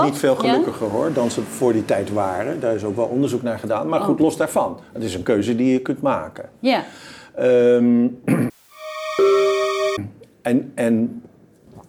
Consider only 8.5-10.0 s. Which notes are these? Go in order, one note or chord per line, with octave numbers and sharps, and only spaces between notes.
D#5 C#6 D6
G4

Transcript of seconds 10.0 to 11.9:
en, en